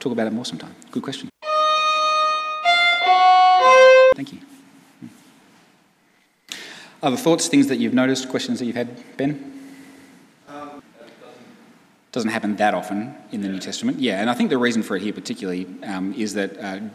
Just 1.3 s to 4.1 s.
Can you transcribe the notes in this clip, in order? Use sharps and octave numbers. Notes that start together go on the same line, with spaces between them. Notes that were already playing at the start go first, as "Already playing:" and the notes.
D#5
F5
F#4
C5